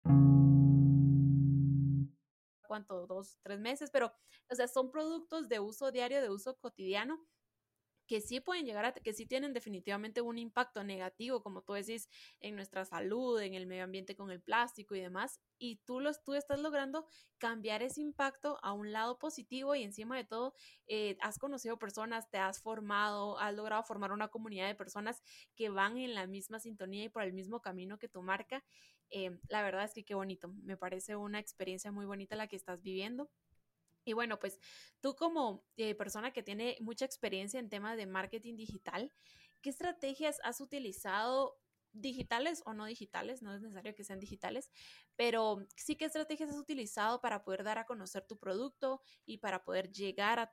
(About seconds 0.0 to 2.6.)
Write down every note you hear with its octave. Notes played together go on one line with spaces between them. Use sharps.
E2 C#3